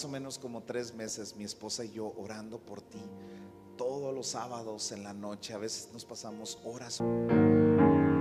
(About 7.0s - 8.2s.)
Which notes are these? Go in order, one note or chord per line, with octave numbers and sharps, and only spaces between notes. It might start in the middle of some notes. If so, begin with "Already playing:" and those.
Already playing: A#2 F3 A#3
G#2 D#3 F#3 A#3
F#2 D#3 G#3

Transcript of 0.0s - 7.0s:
o menos como tres meses, mi esposa y yo, orando por ti. Todos los sábados en la noche, a veces nos pasamos horas